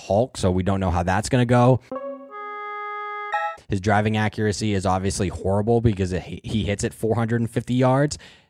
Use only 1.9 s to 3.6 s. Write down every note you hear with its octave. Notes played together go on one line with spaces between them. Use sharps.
C4 C#5
G#4
E5 G#5 A#6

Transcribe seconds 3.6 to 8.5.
His driving accuracy is obviously horrible because it, he hits it 450 yards.